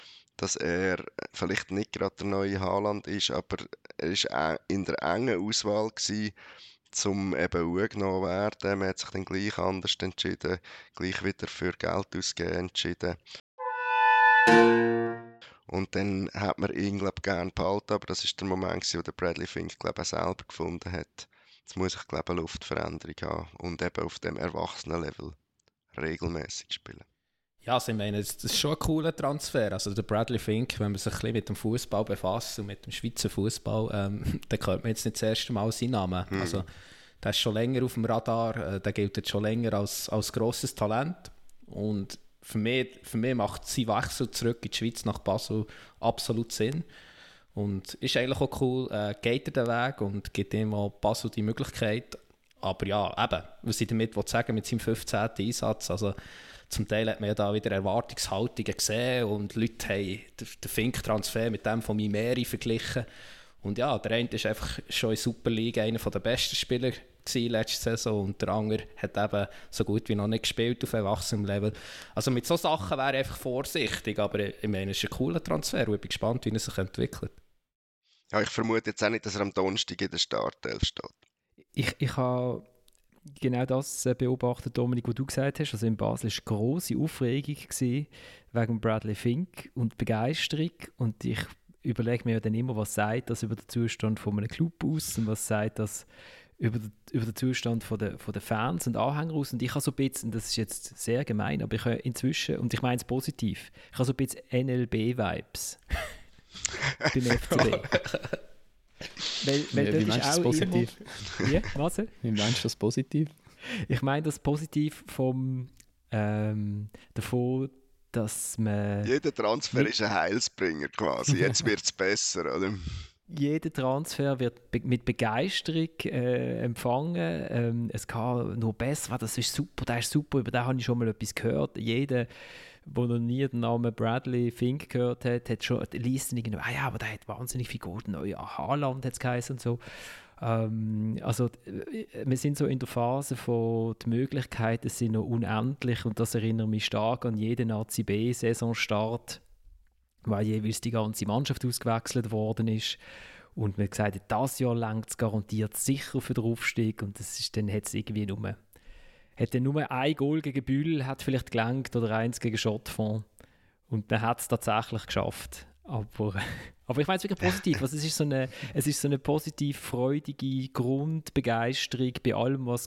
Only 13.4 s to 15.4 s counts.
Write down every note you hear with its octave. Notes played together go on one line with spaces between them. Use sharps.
B4 A5
A#2 A#3